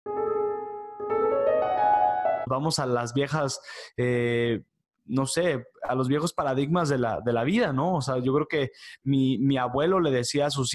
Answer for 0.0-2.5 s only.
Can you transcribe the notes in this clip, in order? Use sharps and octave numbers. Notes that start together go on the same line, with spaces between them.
G#4
A4
G#4
G#4
A4
B4
C#5
D#5
F#5
G#5
F#5
E5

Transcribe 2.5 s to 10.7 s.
vamos a las viejas... Eh, no sé, a los viejos paradigmas de la, de la, vida, ¿no? O sea, yo creo que mi, mi, abuelo le decía a sus